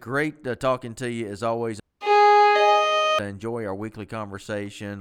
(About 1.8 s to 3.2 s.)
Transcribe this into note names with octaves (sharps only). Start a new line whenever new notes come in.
G#4
D#5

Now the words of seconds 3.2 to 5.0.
I enjoy our weekly conversation.